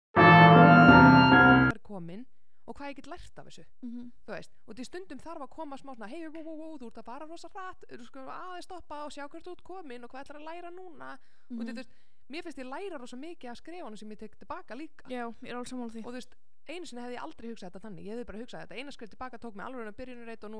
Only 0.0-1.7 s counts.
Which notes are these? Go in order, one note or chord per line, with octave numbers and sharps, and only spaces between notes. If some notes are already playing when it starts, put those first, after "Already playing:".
G#1 A#2 E3 A4
G3 B3 D4 F6
E2 C3 A5 A#5
C2 C4 G#6